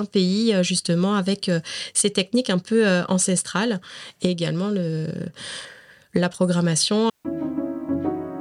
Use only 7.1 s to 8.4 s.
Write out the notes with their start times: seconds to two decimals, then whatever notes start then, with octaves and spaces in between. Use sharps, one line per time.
7.25 E2 D#3 C#4 E4
7.41 C4 D#4
7.57 C#4 E4
7.89 F#2 C#3 E3 C#4 E4
8.04 D#4 F#4